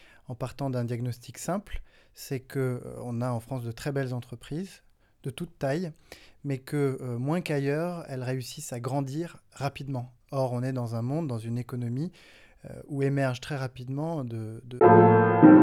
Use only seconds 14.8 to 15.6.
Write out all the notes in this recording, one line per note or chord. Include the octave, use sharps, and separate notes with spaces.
A2 F3 A#3 F4 A4
D#3 G3 C4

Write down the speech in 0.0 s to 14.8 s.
En partant d'un diagnostic simple, c'est qu'on euh, a en France de très belles entreprises de toute taille, mais que euh, moins qu'ailleurs, elles réussissent à grandir rapidement. Or, on est dans un monde, dans une économie où émergent très rapidement de,